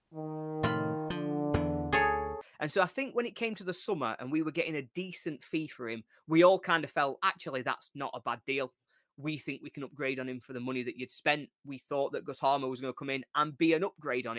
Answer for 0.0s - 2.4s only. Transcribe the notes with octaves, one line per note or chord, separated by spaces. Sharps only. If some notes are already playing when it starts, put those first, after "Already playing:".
D#3
A2 C3 F3 F4 B5
D3 F3
E2 E3 B3
D2 G#4 A4 C#5